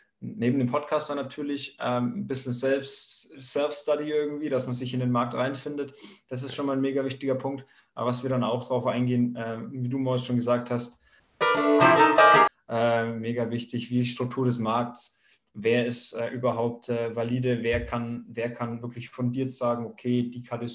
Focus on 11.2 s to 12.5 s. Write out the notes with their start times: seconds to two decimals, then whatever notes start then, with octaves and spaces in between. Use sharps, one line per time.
11.41 A#4 B4 D5
11.54 A3 D4
11.80 A2 C3 F3 F#3 C4 E4
11.95 D#4 A4 A#4
12.18 A#4 C5 D5 D#5 G#5
12.33 A#3 G4 G#4 A#4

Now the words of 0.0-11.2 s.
neben dem Podcast dann natürlich ähm, ein bisschen selbst, Self-Study irgendwie, dass man sich in den Markt reinfindet. Das ist schon mal ein mega wichtiger Punkt. Aber was wir dann auch darauf eingehen, äh, wie du Maus schon gesagt hast,